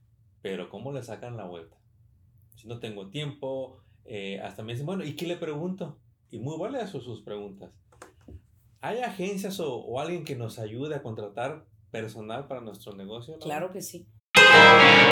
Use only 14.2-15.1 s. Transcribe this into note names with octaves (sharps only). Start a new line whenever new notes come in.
G#4 C5
A#2 D#3 G3 E4
D3 C#4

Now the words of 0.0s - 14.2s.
pero ¿cómo le sacan la vuelta? Si no tengo tiempo, eh, hasta me dicen, bueno, ¿y qué le pregunto? Y muy válidas sus preguntas. ¿Hay agencias o, alguien que nos ayude a contratar personal para nuestro negocio? Claro que sí.